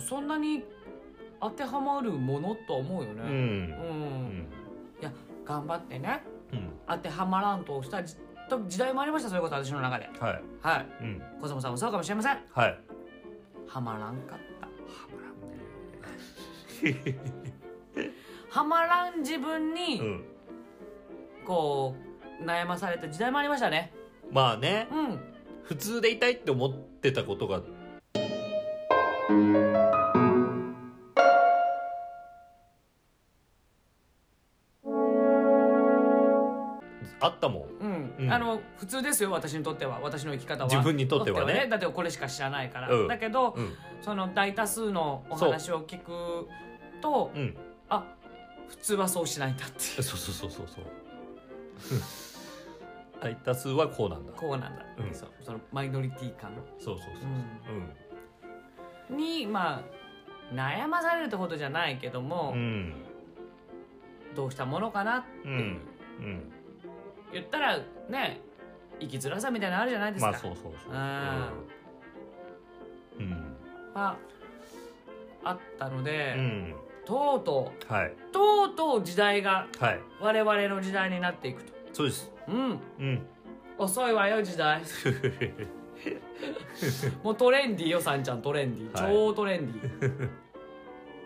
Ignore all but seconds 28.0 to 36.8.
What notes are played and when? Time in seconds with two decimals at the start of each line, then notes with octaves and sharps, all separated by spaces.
28.15 D#5
28.91 C5
29.29 G#2
29.54 C#5
29.74 E5
29.93 D#6
30.15 B2
31.17 C#5 F5
34.86 A3 B3 C#4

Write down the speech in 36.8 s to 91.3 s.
あったもん。うん、うん。あの普通ですよ私にとっては。私の生き方は。自分にとってはね。だってこれしか知らないから、うん。だけど、うん。その大多数のお話を聞くとうん。あ普通はそうしないんだって。そうそうそうそうそう。大多数はこうなんだ。こうなんだうん。そう。そのマイノリティ感。そうそうそうそう。うん。にまあ悩まされるってことじゃないけども、うん。どうしたものかなってうん。うん言ったらね生きづらさみたいなのあるじゃないですか、まあそうそうそう。うん。うん。はあったので、うん。とうとはい、うとうとう時代がはい、我々の時代になっていくと。そうです。うん。うん。遅いわよ時代。もうトレンディーよさんちゃんトレンディー、はい。超トレンディー。